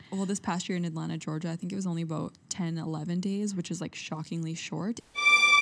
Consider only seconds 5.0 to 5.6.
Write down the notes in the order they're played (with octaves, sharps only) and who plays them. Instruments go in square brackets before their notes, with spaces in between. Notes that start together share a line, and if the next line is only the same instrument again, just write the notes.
[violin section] D6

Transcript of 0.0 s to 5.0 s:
Well, this past year in Atlanta, Georgia, I think it was only about 10, 11 days, which is like shockingly short.